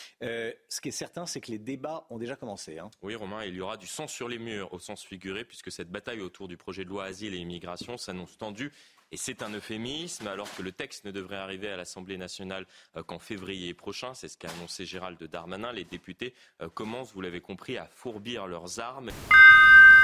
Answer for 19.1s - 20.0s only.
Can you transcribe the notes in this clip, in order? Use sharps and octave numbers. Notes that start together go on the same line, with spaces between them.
D#6 G6 C7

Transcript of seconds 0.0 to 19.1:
euh, ce qui est certain, c'est que les débats ont déjà commencé. Hein. Oui, Romain, il y aura du sang sur les murs au sens figuré, puisque cette bataille autour du projet de loi Asile et immigration s'annonce tendue et c'est un euphémisme, alors que le texte ne devrait arriver à l'Assemblée nationale euh, qu'en février prochain. C'est ce qu'a annoncé Gérald Darmanin. Les députés euh, commencent, vous l'avez compris, à fourbir leurs armes.